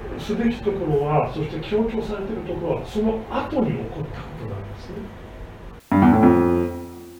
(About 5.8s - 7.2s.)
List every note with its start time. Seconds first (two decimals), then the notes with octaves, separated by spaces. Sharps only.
5.92 G2
6.02 E2
6.12 A2
6.23 F2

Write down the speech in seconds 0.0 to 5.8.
すべきところは、そして強調されているところは、その後に起こったことなんですね。